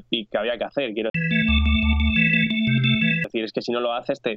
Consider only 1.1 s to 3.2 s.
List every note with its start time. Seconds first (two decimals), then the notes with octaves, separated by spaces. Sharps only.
1.14 E3
1.31 A3
1.48 D2
1.66 A3
1.83 D2
2.00 A3
2.16 E3
2.33 A3
2.50 A3
2.67 C3
2.84 A3
3.01 E3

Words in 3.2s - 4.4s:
decir, es que si no lo haces te,